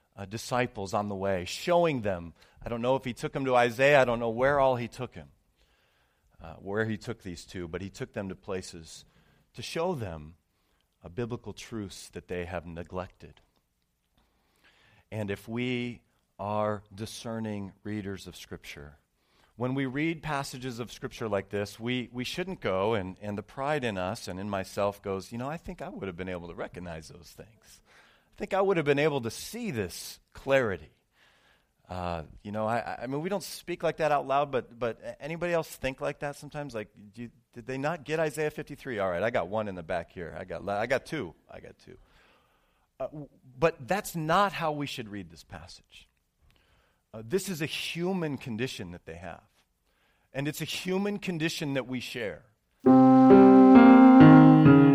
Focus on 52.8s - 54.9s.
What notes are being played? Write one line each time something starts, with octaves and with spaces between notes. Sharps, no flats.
C3 C4
G3
A#3
D#3
C#3